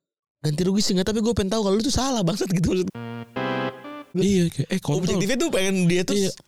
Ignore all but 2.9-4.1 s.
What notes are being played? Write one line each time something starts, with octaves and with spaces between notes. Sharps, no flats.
A#2
C3 G3 B3 C4 E4 G#4
D4